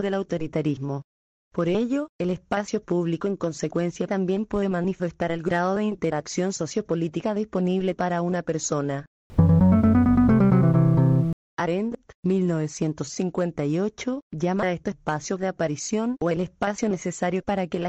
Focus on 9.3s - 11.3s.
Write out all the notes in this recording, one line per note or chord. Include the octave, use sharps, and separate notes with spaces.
F#2 E3
E3
F#2 F#3
A3
F#2 A3
B3
F#1 B3
B3
C3 A3
G3
C3 F#3
E3
C3 E3
C3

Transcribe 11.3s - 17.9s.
Arendt, 1958, llama a este espacio de aparición o el espacio necesario para que la